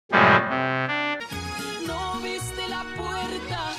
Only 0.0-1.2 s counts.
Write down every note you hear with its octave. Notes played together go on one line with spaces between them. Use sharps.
F#2 A2 C3 F3 G3 G#3
C3
D4